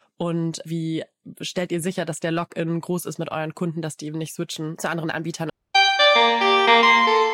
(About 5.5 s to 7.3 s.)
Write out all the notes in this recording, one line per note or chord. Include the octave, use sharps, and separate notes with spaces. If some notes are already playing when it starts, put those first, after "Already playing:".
G5
D5
A#3
G4
A#3
C6
A4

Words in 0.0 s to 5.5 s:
Und wie stellt ihr sicher, dass der Login groß ist mit euren Kunden, dass die eben nicht switchen zu anderen Anbietern?